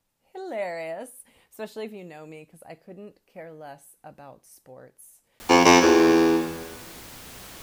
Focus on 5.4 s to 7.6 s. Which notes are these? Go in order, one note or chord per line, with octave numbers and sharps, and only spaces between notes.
F2
F2
E2